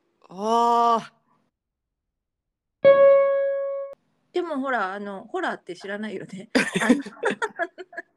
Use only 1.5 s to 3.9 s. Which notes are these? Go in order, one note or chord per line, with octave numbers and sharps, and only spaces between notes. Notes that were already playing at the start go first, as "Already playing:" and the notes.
C#5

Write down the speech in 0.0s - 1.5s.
ああ。